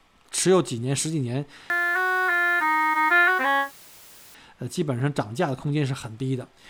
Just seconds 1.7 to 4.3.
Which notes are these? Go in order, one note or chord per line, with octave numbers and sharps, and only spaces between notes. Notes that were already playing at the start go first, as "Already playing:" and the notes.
Already playing: F4
F#4
F4
D#4
D#4
F4
F#4
C4
C#4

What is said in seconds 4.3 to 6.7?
呃，基本上涨价的空间是很低的。